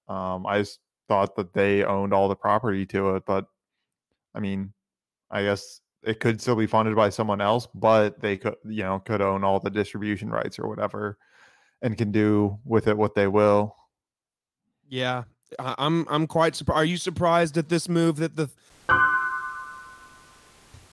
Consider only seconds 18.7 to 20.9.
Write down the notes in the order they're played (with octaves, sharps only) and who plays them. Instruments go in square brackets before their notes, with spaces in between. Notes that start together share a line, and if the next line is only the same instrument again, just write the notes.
[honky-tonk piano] C6 D6 E6 F#6 G6